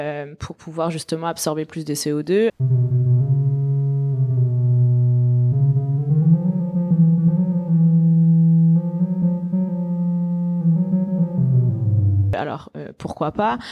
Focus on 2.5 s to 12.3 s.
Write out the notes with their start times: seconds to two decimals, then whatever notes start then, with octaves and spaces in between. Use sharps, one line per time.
2.60 C3
2.70 C3
2.75 B2
2.90 B2
3.05 B2
3.20 C#3
4.13 C3
4.30 C3
4.36 B2
5.52 C#3
5.75 C#3
5.98 D3
6.09 D#3
6.22 E3
6.33 F3
6.45 F#3
6.60 F3
6.75 F3
6.91 E3
7.18 E3
7.27 F3
7.37 F#3
7.52 F3
7.68 E3
8.75 F3
8.99 F#3
9.22 F3
9.52 F#3
9.68 F3
10.61 E3
10.76 F#3
10.91 F#3
11.07 F#3
11.18 E3
11.22 F3
11.38 C3
11.54 B2
11.69 A2
11.84 G#2
12.00 G2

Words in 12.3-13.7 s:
Alors, pourquoi pas?